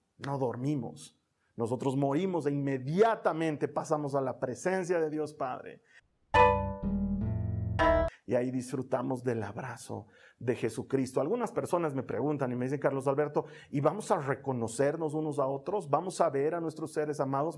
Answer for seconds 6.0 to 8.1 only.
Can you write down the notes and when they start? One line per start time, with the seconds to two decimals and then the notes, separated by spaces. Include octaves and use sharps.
6.34 C#2 G2 B4 D5 A5
6.83 D#1 G3 G#3
7.21 A1 F2 A2
7.79 D#1 B1 D#3 E4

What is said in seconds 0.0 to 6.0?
no dormimos. Nosotros morimos e inmediatamente pasamos a la presencia de Dios Padre